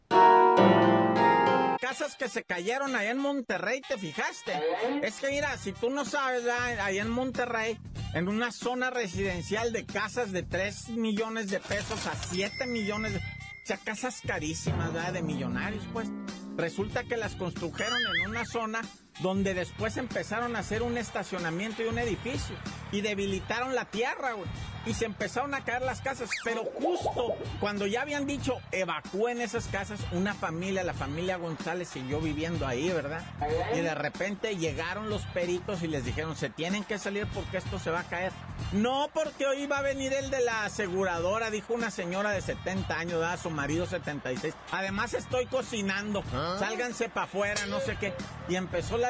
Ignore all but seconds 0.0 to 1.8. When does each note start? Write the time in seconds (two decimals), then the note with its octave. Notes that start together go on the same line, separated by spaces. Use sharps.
0.11 A#3 E4 F#4 A#4
0.57 A2 C3 F3 G3
0.82 C4
1.16 G#4 A#4 F5
1.46 C4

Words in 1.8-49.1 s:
casas que se cayeron allá en Monterrey, ¿te fijaste? Es que mira, si tú no sabes, ¿verdad? allá en Monterrey, en una zona residencial de casas de 3 millones de pesos a 7 millones de... O sea, casas carísimas, ¿verdad? De millonarios, pues. Resulta que las construyeron en una zona donde después empezaron a hacer un estacionamiento y un edificio y debilitaron la tierra, güey. Y se empezaron a caer las casas, pero justo cuando ya habían dicho evacúen esas casas, una familia, la familia González siguió viviendo ahí, ¿verdad? Y de repente llegaron los peritos y les dijeron, se tienen que salir porque esto se va a caer. No, porque hoy va a venir el de la aseguradora, dijo una señora de 70 años, ¿verdad? su marido 76. Además estoy cocinando, sálganse para afuera, no sé qué. Y empezó la